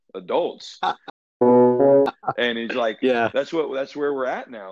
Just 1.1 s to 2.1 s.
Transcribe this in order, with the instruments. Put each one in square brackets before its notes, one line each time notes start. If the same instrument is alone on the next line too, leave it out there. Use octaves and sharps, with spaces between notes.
[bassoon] B2
C#3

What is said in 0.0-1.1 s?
adults.